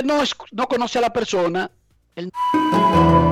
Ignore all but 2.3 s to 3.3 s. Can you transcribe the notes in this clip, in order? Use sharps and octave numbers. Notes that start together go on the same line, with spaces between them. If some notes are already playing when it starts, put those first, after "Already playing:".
B5
D#4
F#3 G#3 E4 G#4
E2 D4 B4 C5 F#5
C3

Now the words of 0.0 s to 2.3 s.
no, es- no conoce a la persona, el